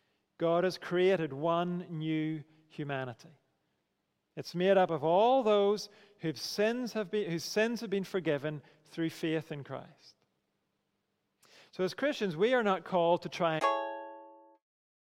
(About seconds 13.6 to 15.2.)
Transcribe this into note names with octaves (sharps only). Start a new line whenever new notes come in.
E4 G#4 A4 C#5